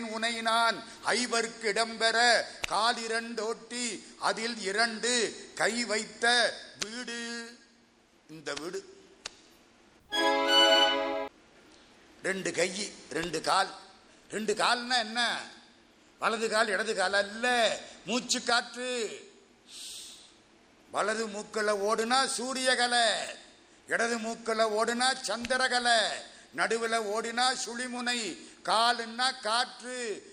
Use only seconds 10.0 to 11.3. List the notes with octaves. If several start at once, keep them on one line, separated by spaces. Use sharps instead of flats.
C#4 E4 G#4 G#6
F#6